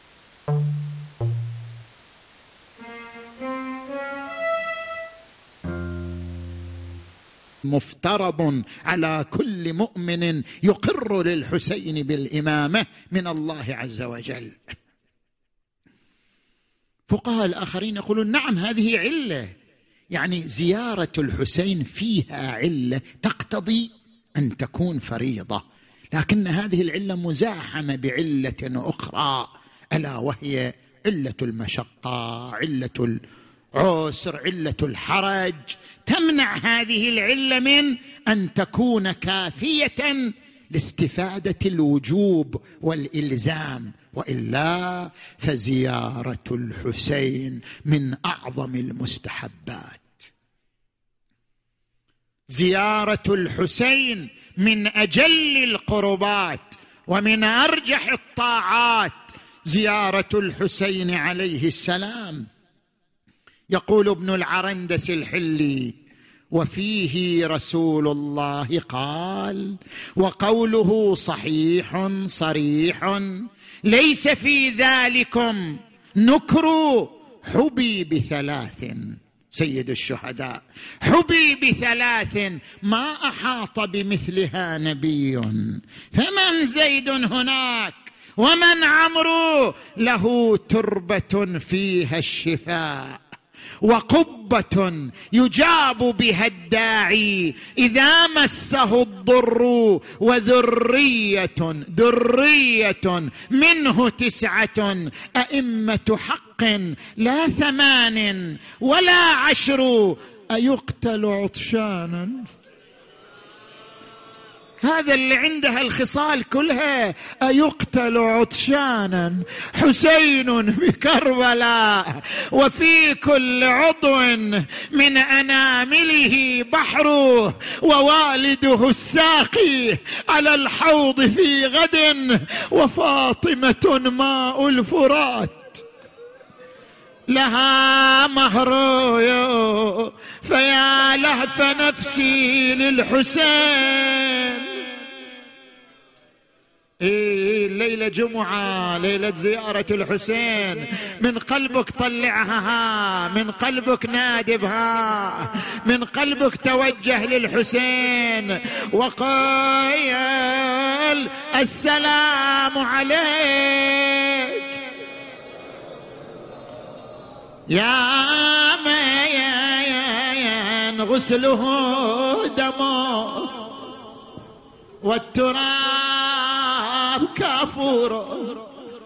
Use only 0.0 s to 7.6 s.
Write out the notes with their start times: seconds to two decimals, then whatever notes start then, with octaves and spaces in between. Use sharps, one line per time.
0.48 D3
1.21 A#2
2.80 A#3
3.39 C4
3.88 C#4
4.26 E5
5.64 F2 F3